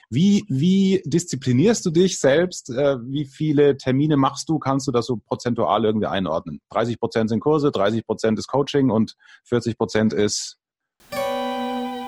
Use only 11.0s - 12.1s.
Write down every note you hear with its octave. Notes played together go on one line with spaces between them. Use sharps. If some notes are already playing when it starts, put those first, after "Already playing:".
B3 B4 C#5 D5 G5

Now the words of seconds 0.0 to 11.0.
Wie, wie disziplinierst du dich selbst? Äh, wie viele Termine machst du? Kannst du das so prozentual irgendwie einordnen? 30 Prozent sind Kurse, 30 Prozent ist Coaching und 40 Prozent ist